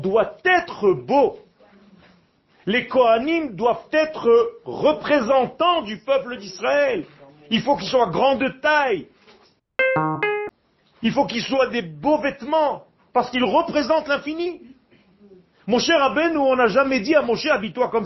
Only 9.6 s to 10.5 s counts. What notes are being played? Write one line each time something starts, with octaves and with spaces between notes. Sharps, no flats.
C5
D#3
G#4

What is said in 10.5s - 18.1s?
Il faut qu'ils soient des beaux vêtements, parce qu'ils représentent l'infini. Mon cher Aben, on n'a jamais dit à mon cher, habille-toi comme